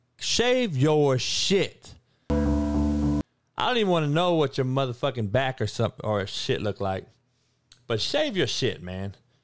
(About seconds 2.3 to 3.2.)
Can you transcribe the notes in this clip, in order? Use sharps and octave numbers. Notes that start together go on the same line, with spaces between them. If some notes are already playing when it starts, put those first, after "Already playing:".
Already playing: D2 B4
D2
D2
D3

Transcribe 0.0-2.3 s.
Shave your shit.